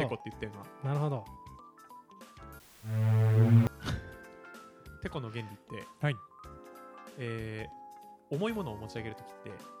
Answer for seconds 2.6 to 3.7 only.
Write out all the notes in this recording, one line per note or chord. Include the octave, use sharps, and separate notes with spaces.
A2
A#2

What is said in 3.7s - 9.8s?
テコの原理って、はい。えー重いものを持ち上げるときって